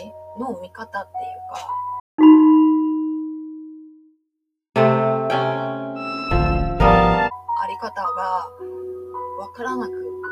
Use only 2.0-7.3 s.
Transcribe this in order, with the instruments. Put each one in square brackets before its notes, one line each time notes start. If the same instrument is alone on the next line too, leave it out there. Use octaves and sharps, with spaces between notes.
[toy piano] D#4 F#4 B5
[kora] C3 A3 C4
C3 C#4 G5
[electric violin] E6
[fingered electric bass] D1 A1 D2 [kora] F3
[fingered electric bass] G#1 F3 [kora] G3 B3 A#4 [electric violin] F5 A5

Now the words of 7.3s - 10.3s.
あり方がわからなく